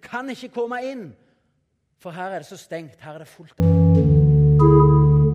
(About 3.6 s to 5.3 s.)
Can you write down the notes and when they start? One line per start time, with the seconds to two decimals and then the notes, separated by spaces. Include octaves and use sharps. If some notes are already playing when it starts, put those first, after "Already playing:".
Already playing: F#2 E3
3.96 D2 D3
4.60 E4 G#4